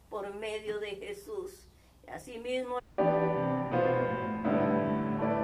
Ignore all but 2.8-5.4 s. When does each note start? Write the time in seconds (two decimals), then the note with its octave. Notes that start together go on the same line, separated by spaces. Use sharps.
2.98 E3 B3 D4 G4 D5
3.34 C3
3.71 B2 B3 F4 C5
4.08 A2
4.45 A2 D3 G3 B3 E4
4.81 A2
5.18 A3 E4 B4 D5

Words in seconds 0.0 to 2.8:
por medio de Jesús. Asimismo